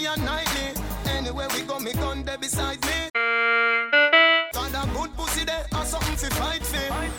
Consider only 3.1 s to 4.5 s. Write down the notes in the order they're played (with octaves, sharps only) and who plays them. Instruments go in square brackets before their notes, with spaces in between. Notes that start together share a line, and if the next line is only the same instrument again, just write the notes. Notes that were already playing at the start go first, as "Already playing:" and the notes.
[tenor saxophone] A#3
D4
E4